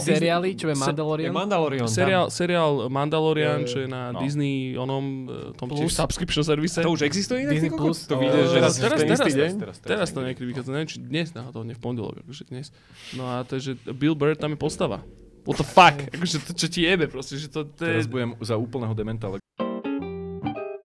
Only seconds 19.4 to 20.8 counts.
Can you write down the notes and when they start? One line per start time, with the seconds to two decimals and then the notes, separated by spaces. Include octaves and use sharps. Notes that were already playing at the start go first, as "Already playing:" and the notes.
19.60 G3 A#3 E4 C5
19.84 C#4 G#4 A4
19.99 F2 G4
20.42 C#2 A2 A#3 D4 G5
20.55 G4 G#4 D#5 E5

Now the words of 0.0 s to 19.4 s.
v seriáli, čo je Mandalorian. Je Mandalorian. Seriál, seriál Mandalorian, čo je na No. Disney, onom, e, tom tiež Plus. subscription servise. To už existuje inak? Disney? Plus. To vyjde, že teraz- raz teraz- teraz- deň? Teraz to niekedy vychádza, neviem, či dnes náhodou, nie v pondelok, akože dnes. No a to je, že Bill Burr tam je postava. What the fuck? Akože to, čo ti jebe proste, že to, to Teraz budem za úplného dementa, ale